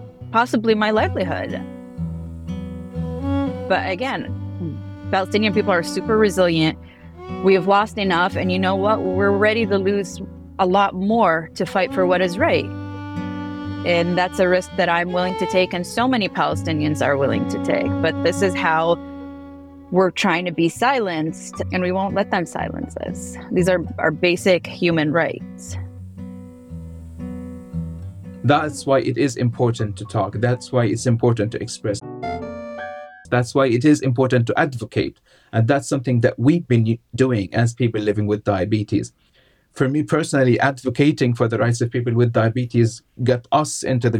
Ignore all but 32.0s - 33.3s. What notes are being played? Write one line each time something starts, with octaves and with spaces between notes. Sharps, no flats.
B2 D3 F#4
F1 E2 A4 F5
A#3 D5
F#5 G6 G#6